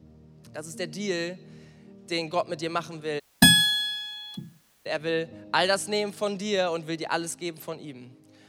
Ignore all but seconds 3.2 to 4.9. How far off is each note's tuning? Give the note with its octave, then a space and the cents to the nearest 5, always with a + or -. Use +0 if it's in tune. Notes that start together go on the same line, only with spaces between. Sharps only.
G#5 +25